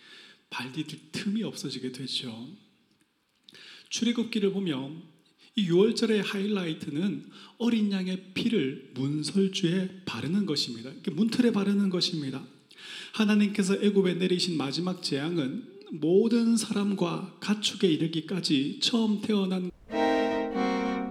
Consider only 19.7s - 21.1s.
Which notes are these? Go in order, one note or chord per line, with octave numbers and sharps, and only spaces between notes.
A3 C4 D#4 A#4 E5 G5
G3 A#3 C4 F#4 A#4